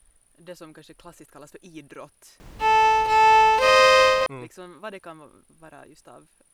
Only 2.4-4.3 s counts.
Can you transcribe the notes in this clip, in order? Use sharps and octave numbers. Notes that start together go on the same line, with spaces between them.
A4
A4
C5 D#5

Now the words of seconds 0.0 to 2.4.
det som kanske klassiskt kallas för idrott.